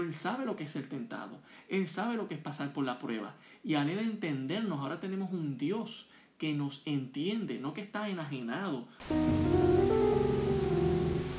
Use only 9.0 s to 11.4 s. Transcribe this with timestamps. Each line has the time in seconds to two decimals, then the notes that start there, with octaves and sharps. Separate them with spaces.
9.10 E2 D#4
9.28 F#1
9.44 F#1 F4
9.53 F#4
9.61 B2 F4
9.70 F#4
9.78 B2 G4
9.90 A4
9.96 B2
10.02 G#4
10.12 C#2 G4
10.29 C#2
10.46 D#2 G4
10.58 E3 F#4
10.70 F4
10.80 E1 F#4
10.97 C#3
11.14 C3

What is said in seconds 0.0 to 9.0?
Él sabe lo que es ser tentado, Él sabe lo que es pasar por la prueba. Y al Él entendernos, ahora tenemos un Dios que nos entiende, no que está enajenado